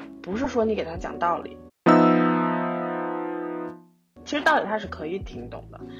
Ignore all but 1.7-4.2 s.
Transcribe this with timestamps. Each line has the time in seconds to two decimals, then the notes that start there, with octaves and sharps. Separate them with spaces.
1.86 F3 B3 D#4 E5 E6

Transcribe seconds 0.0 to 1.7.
不是说你给他讲道理。